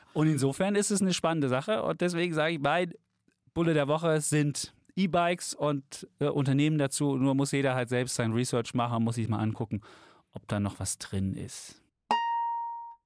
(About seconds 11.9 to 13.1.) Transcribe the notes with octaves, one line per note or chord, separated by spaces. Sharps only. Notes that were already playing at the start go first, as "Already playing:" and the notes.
A#5